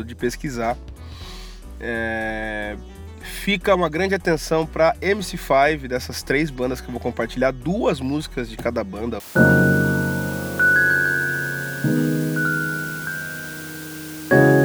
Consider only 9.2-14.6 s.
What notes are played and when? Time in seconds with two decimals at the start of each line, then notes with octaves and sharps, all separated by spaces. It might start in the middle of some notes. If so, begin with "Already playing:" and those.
9.35 F2 C#3 F#3 A#3 D#4 F#6
10.59 F#6
10.76 G#6
10.90 G6
11.06 G6
11.84 D#3 G#3 B3
12.36 F#6
12.45 F6
13.07 G6
14.31 C#3 E3 G#3 C#4 F#4 G#6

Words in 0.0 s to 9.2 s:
de pesquisar. É... Fica uma grande atenção para MC5, dessas três bandas que eu vou compartilhar, duas músicas de cada banda